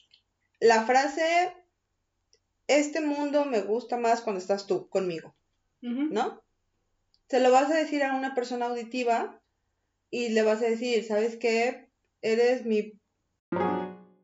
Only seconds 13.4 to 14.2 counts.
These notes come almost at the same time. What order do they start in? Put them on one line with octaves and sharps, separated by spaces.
F3 F#3 G#4 F#4 D4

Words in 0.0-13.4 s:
La frase, este mundo me gusta más cuando estás tú conmigo. ¿no? Se lo vas a decir a una persona auditiva y le vas a decir, ¿sabes qué? Eres mi